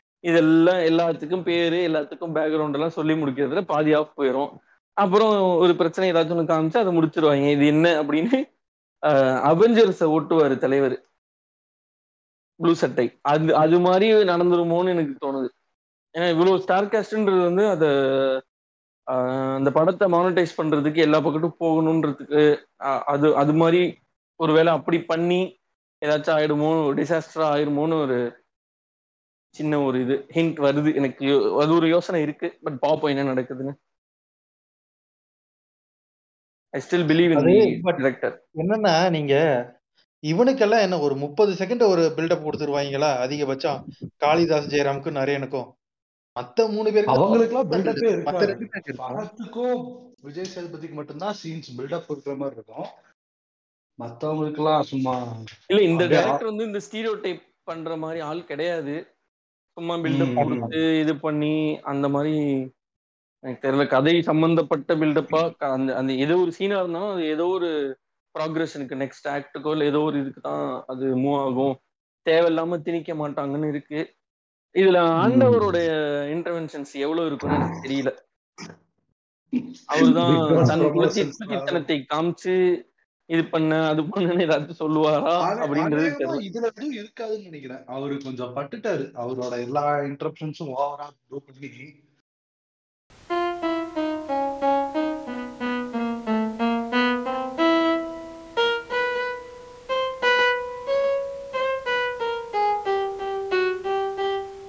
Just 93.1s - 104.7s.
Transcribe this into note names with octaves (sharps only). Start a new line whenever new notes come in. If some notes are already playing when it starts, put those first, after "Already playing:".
F4
E4
D#4
C#4
C#4
D#4
B3
B3
A#3
A3
A#3
B3
C4
E4
A#4
B4
C5
B4
C#5
C5
B4
A#4
G#4
G4
G4
F#4
G4
G4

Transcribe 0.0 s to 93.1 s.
இதெல்லாம் எல்லாத்துக்கும் பேரு எல்லாத்துக்கும் பேக்ரவுண்ட் எல்லாம் சொல்லி முடிக்கிறதுல பாதி ஆஃப் போயிடும் அப்புறம் ஒரு பிரச்சனை ஏதாச்சும் ஒன்று காமிச்சு அதை முடிச்சிருவாங்க. இது என்ன அப்படின்னு அவெஞ்சர்ஸை ஓட்டுவார் தலைவர். ப்ளூ சட்டை. அது அது மாதிரி நடந்துருமோன்னு எனக்கு தோணுது. ஏன்னா இவ்வளோ ஸ்டார் காஸ்ட்ன்றது வந்து அதை அந்த படத்தை மானிட்டைஸ் பண்றதுக்கு எல்லா பக்கத்தும் போகணுன்றதுக்கு அது அது மாதிரி ஒருவேளை அப்படி பண்ணி ஏதாச்சும் ஆயிடுமோ டிசாஸ்டரா ஆயிடுமோன்னு ஒரு சின்ன ஒரு இது ஹிண்ட் வருது. எனக்கு அது ஒரு யோசனை இருக்கு. பட் பாப்போம் என்ன நடக்குதுன்னு. I still believe in director என்னன்னா நீங்க இவனுக்கெல்லாம் என்ன ஒரு முப்பது செகண்ட் ஒரு பில்டப் கொடுத்துருவாங்களா அதிகபட்சம் காளிதாஸ் ஜெயராமுக்கும் நரேனுக்கும். மத்த மூணு பேருக்கு அவங்களுக்குலாம் பில்டப்பே இருக்கும். படத்துக்கும் விஜய் சேதுபதிக்கு மட்டும்தான் சீன்ஸ் பில்டப் இருக்கிற மாதிரி இருக்கும். மத்தவங்களுக்குலாம் சும்மா இல்ல இந்த டைரக்டர் வந்து இந்த ஸ்டீரியோ டைப் பண்ற மாதிரி ஆள் கிடையாது. சும்மா பில்டப். கொடுத்து இது பண்ணி அந்த மாதிரி எனக்கு தெரியல. கதை சம்பந்தப்பட்ட பில்டப்பா அந்த அந்த ஏதோ ஒரு சீனா இருந்தாலும் அது ஏதோ ஒரு ப்ராக்ரஷனுக்கு நெக்ஸ்ட் ஆக்டுக்கோ இல்ல ஏதோ ஒரு இதுக்கு தான் அது மூவ் ஆகும். தேவையில்லாம திணிக்க மாட்டாங்கன்னு இருக்கு. இதுல ஆண்டவரோட இன்டர்வென்ஷன்ஸ் எவ்வளவு இருக்குன்னு எனக்கு தெரியல. அவர்தான் தன் குலத்தி promotions குலத்தித்தனத்தை காமிச்சு இது பண்ண அது பண்ணு ஏதாச்சும் சொல்லுவாரா? அப்படின்றது இதுல எதுவும் இருக்காதுன்னு நினைக்கிறேன். அவரு கொஞ்சம் பட்டுட்டாரு. அவரோட எல்லா இன்டரப்ஷன்ஸும் ஓவரா ப்ரூவ் பண்ணி